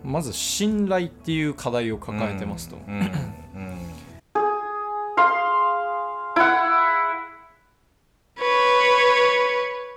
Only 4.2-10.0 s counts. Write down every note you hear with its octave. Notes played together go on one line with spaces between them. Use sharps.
G#4
F5 C6
E4 F#5
B4 C#5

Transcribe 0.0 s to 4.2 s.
まず信頼っていう課題を抱えてますと。うん。うん